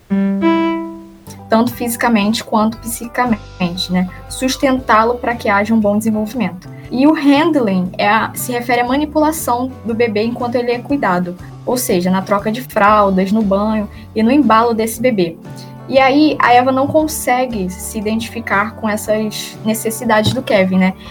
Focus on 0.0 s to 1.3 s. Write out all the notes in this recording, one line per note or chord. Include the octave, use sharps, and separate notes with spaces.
G3
E4